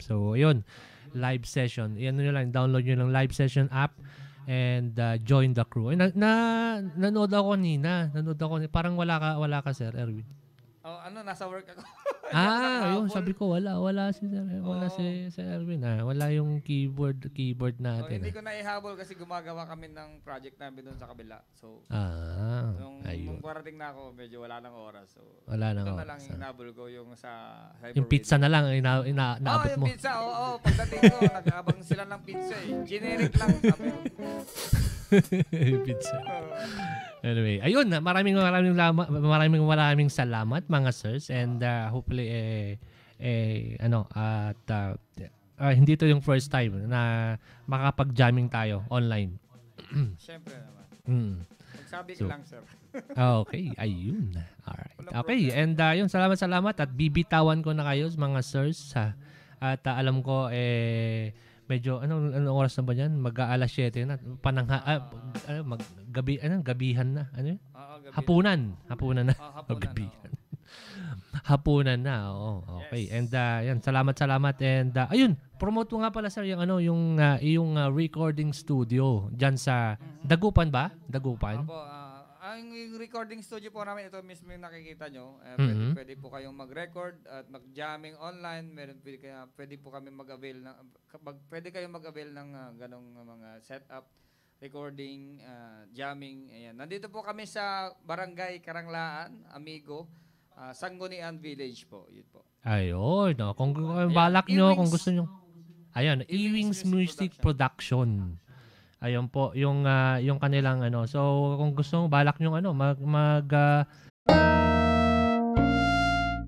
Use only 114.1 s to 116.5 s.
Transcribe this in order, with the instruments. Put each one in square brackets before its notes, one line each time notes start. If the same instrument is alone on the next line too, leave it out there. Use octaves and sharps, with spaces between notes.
[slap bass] E2 E3 F3 [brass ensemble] A#3 [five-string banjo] D#4 [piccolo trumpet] E5
[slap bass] A#1 C#4 [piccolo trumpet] F5